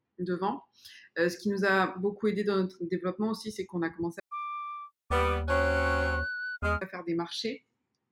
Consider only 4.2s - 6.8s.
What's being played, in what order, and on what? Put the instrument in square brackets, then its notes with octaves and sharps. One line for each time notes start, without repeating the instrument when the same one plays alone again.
[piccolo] D6
[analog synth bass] D#2 [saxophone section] G3 B3 [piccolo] D6
[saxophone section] F#3 C4 C#4 [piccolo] F#6
[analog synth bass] E2 [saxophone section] G#3 [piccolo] F6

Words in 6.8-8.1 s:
à faire des marchés,